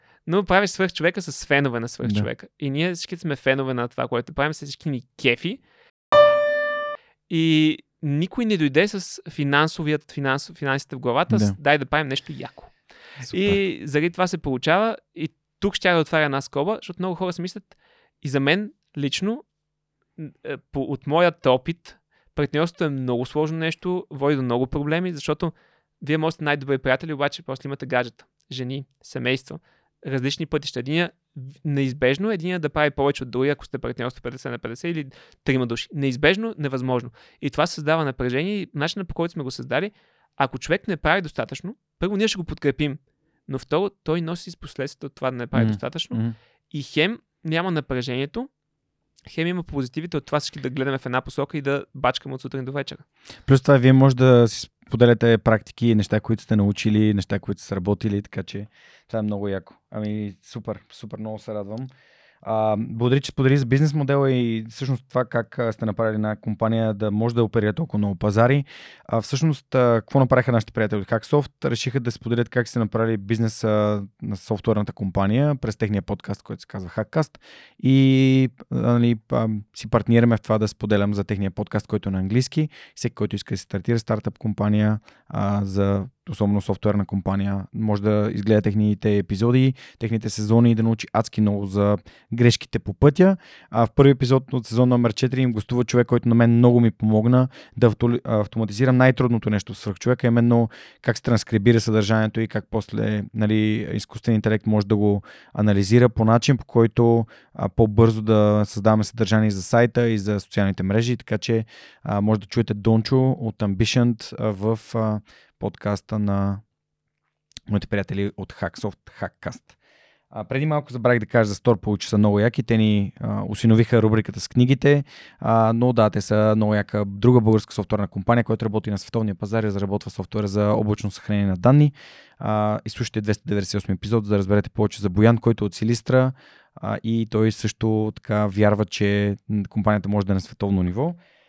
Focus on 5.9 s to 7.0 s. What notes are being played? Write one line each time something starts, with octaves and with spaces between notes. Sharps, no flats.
D5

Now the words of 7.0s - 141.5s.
И никой не дойде с финансовият, финанс, финансите в главата, Да. с дай да правим нещо яко. Супер. И заради това се получава. И тук ще да отваря една скоба, защото много хора си мислят, и за мен лично, по, от моят опит, партньорството е много сложно нещо, води до много проблеми, защото вие можете най-добри приятели, обаче после имате гаджета, жени, семейства, различни пътища. Единия неизбежно, един да прави повече от другия, ако сте партньорство 50 на 50 или трима души. Неизбежно, невъзможно. И това създава напрежение и начинът по който сме го създали, ако човек не прави достатъчно, първо ние ще го подкрепим, но второ, той носи с последствията от това да не прави М. достатъчно Мгм. и хем няма напрежението, хем има позитивите от това всички да гледаме в една посока и да бачкаме от сутрин до вечера. Плюс това, вие може да си споделяте практики, неща, които сте научили, неща, които са работили, така че това е много яко. Ами, супер, супер, много се радвам. А, благодаря, че сподели за бизнес модела и всъщност това как сте направили една компания да може да оперира толкова много пазари. А, всъщност, а, какво направиха нашите приятели от Hacksoft? Решиха да споделят как са направили бизнес а, на софтуерната компания през техния подкаст, който се казва Hackcast. И нали, а, си партнираме в това да споделям за техния подкаст, който е на английски. Всеки, който иска да се стартира стартъп компания а, за особено софтуерна компания, може да изгледа техните епизоди, техните сезони и да научи адски много за грешките по пътя. А в първи епизод от сезон номер 4 им гостува човек, който на мен много ми помогна да автоматизирам най-трудното нещо с човека, именно как се транскрибира съдържанието и как после нали, изкуствен интелект може да го анализира по начин, по който а, по-бързо да създаваме съдържание за сайта и за социалните мрежи. Така че а, може да чуете Дончо от Ambition в а, подкаста на моите приятели от Hacksoft Hackcast. А, преди малко забравих да кажа за Store че са много яки. Те ни а, усиновиха рубриката с книгите, а, но да, те са много яка друга българска софтуерна компания, която работи на световния пазар и разработва софтуер за облачно съхранение на данни. А, изслушайте 298 епизод, за да разберете повече за Боян, който е от Силистра а, и той също така вярва, че компанията може да е на световно ниво.